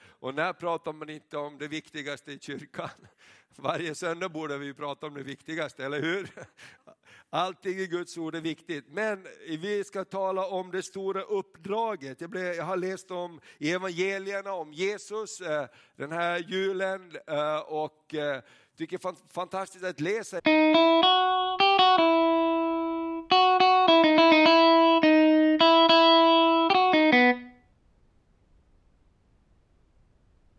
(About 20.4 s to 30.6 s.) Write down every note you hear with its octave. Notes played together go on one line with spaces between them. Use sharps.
D#4
E4
F#4
G4
F#4
E4
F#4
F#4
E4
D#4
E4
D#4
E4
D#4
E4
E4
G4
F#4
D#4
B3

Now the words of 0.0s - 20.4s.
Och när pratar man inte om det viktigaste i kyrkan? Varje söndag borde vi prata om det viktigaste, eller hur? Allting i Guds ord är viktigt. Men vi ska tala om det stora uppdraget. Jag, blev, jag har läst om i evangelierna om Jesus eh, den här julen eh, och tycker det är fantastiskt att läsa